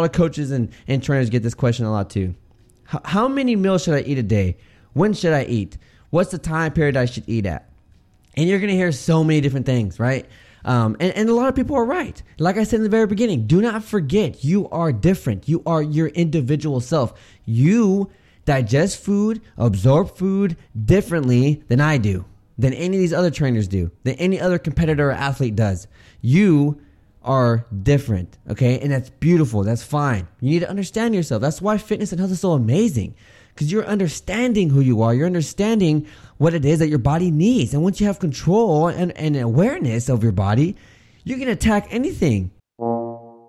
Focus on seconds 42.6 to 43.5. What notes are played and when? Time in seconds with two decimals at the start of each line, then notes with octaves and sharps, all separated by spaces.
42.80 A#2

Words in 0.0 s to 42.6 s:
of coaches and, and trainers get this question a lot too. How many meals should I eat a day? When should I eat? What's the time period I should eat at? And you're going to hear so many different things, right? Um, and, and a lot of people are right. Like I said in the very beginning, do not forget you are different. You are your individual self. You digest food, absorb food differently than I do than any of these other trainers do, than any other competitor or athlete does. You are different, okay? And that's beautiful. That's fine. You need to understand yourself. That's why fitness and health is so amazing because you're understanding who you are. You're understanding what it is that your body needs. And once you have control and, and awareness of your body, you can attack anything,